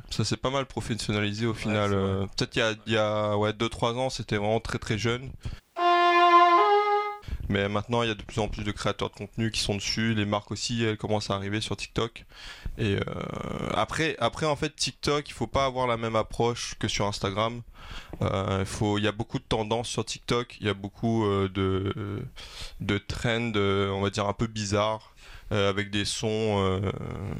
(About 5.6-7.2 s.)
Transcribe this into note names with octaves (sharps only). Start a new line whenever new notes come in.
F4
G#4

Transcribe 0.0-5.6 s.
Ça s'est pas mal professionnalisé au final. Euh, peut-être il y a, y a ouais, 2-3 ans, c'était vraiment très très jeune.